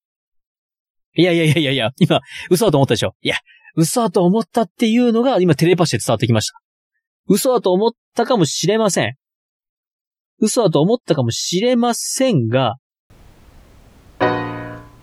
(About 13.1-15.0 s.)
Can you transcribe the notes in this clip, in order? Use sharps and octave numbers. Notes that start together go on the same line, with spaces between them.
A#1 F#4 B4 D#5